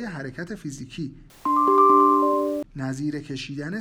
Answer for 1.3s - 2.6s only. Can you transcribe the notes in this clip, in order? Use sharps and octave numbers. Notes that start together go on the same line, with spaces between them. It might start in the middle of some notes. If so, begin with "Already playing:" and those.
D4 C6
D6
G4 C6
D6
D4 C6
C6
G4
D5
D4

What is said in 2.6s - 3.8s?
نظیر کشیدن